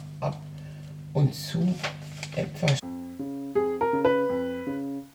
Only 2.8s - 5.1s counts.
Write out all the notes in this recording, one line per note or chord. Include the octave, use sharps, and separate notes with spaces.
F2
C#3
F2 G#4
A#4
C#3
B4
F2
C#3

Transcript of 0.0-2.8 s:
ab und zu etwas